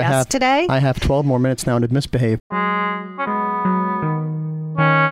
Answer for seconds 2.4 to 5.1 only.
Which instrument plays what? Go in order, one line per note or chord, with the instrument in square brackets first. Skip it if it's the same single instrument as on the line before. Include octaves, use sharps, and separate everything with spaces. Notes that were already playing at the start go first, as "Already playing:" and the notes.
[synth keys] F#3 [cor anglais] G#3
[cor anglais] C#4
[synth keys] G#3 [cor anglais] B3
[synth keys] F#3
D#3
[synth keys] D#3 [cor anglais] C#4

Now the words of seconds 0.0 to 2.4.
guest have today. I have 12 more minutes now to misbehave.